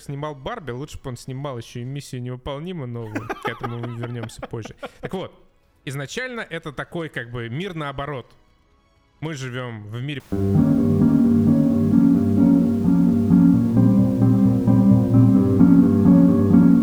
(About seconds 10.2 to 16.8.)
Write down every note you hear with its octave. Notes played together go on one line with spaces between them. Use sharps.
G2
D#3 A#3 C#4
G2
D#3 A#3 C#4
G2
D#3 A#3 C#4
G2
F3 A#3 C#4
G2
F3 A#3 C#4
G2
F3 A#3 C#4
G2
F3 A#3 C#4
A#2
G3 C4
A#2
G3 C4
A#2
G3 C4
A#2
G3 C4
G2
F3 A#3 C#4
G2
F3 A#3 C#4
G2
F3 A#3 C#4